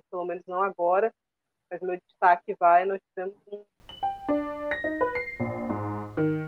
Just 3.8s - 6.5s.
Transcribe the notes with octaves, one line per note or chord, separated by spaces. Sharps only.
F#7
G5
D4
A#6
D#4
B4
C7
A#1
G#2
D#3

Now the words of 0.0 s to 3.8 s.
Pelo menos não agora, mas meu destaque vai, nós tivemos um